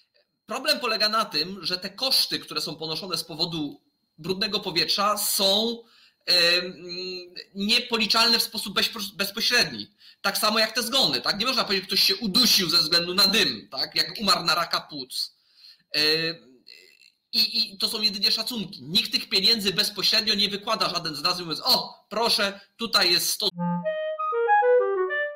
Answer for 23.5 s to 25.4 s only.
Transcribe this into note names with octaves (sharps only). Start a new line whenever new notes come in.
F3
D#5
D#6
A#4
G#5
B4
G4
F#4
D5